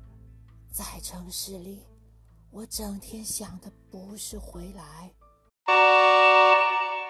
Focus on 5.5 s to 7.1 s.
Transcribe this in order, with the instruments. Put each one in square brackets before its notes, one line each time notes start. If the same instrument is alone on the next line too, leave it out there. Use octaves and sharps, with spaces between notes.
[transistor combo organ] F#4 D5 C#6 [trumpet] A#5 [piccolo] E7